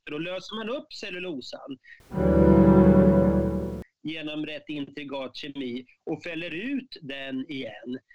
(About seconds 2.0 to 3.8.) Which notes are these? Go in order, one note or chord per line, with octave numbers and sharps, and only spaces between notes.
D2 A#2 E3 F#3 G3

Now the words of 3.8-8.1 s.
genom rätt intrigat kemi och fäller ut den igen